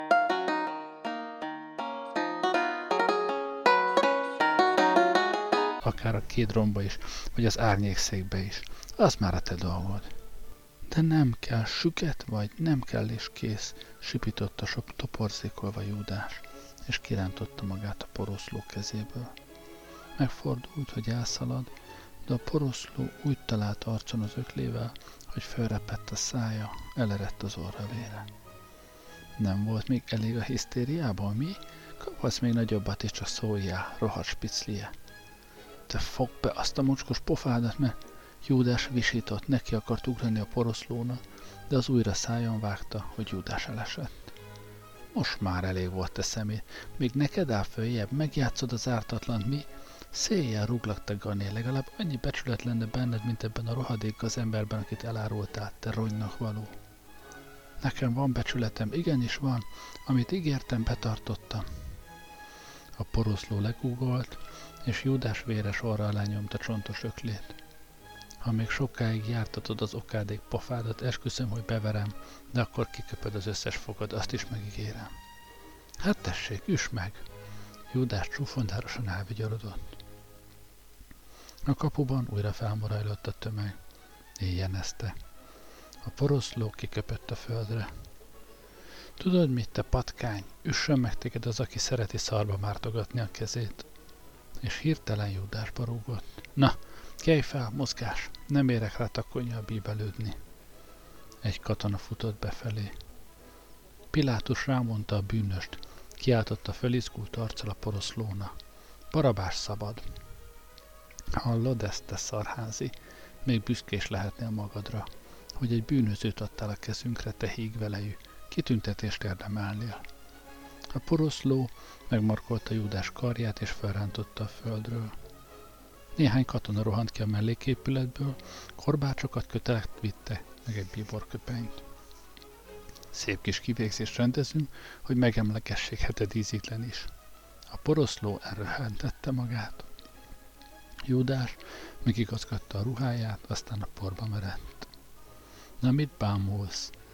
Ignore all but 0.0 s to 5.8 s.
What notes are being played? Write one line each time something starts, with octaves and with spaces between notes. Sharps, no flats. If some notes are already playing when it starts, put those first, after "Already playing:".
Already playing: D#3
F5
F#3 C#4 F#4
D#4
D#3
A#3 D#4
D#3
A#3 C#4
F3 D#4
F#4
B3 D#4 F4
F#3 G#4
A#4
G#4
C#4
F#3 B4
C#5
C#4 B4
D#3 A#4
F#4
F#3 C#4 D#4
F4
G#3 F#4
G#4
B3 D#4 G#4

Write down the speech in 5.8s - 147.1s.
akár a két romba is, vagy az árnyékszékbe is. Az már a te dolgod. De nem kell, süket vagy, nem kell és kész, sipította sok toporzékolva Júdás, és kirántotta magát a poroszló kezéből. Megfordult, hogy elszalad, de a poroszló úgy talált arcon az öklével, hogy felrepett a szája, elerett az orra vére. Nem volt még elég a hisztériából, mi? Kaphatsz még nagyobbat, és csak szóljál, rohadt spiclie. Te fog be azt a mocskos pofádat, mert Júdás visított, neki akart ugrani a poroszlóna, de az újra szájon vágta, hogy Júdás elesett. Most már elég volt te személy, még neked áll följebb, megjátszod az ártatlan, mi? Széjjel rúglak Gané, legalább annyi becsület lenne benned, mint ebben a rohadék az emberben, akit elárultál, te ronynak való. Nekem van becsületem, igenis van, amit ígértem, betartottam. A poroszló legúgolt, és Júdás véres orra alá nyomta csontos öklét. Ha még sokáig jártatod az okádék pofádat, esküszöm, hogy beverem, de akkor kiköpöd az összes fogad, azt is megígérem. Hát tessék, üss meg! Júdás csúfondárosan elvigyorodott. A kapuban újra felmorajlott a tömeg. Éjjenezte. A poroszló kiköpött a földre. Tudod mit, te patkány? Üssön meg téged az, aki szereti szarba mártogatni a kezét. És hirtelen Júdásba rúgott. Na, kelj fel, mozgás! Nem érek rá takonja bíbelődni. Egy katona futott befelé. Pilátus rámondta a bűnöst, kiáltotta fölizgult arccal a poroszlóna. Barabás szabad. Hallod ezt, te szarházi? Még büszkés lehetnél magadra, hogy egy bűnözőt adtál a kezünkre, te hígvelejű. Kitüntetést érdemelnél. A poroszló megmarkolta Júdás karját és felrántotta a földről. Néhány katona rohant ki a melléképületből, korbácsokat kötelekt vitte, meg egy bíborköpenyt. Szép kis kivégzést rendezünk, hogy megemlegessék heted ízítlen is. A poroszló elröhentette magát. Júdás megigazgatta a ruháját, aztán a porba merett. Na mit bámulsz?